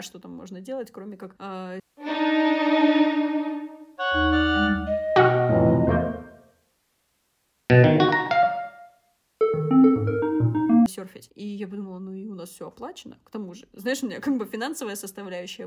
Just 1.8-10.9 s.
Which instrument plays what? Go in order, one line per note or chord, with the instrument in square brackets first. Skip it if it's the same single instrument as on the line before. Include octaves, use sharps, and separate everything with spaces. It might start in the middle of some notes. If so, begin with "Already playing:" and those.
[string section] D4 D#4
[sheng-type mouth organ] C#5 F#5
[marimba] D#2 D#4
[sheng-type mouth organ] D5 F#5 F6
[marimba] G3 G#3
[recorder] D#5
[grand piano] B2 G5 F6 [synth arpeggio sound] F#4
[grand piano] B1 F2 C3 [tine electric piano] A2 E3
[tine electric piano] E2 A3 A#3 [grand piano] C5 G6
[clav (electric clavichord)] B2
D#3
F#4
A#5
F5
[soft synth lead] A4
D#3
C4
A4
G#2
A#4
D#4
A#2
D#4
A#3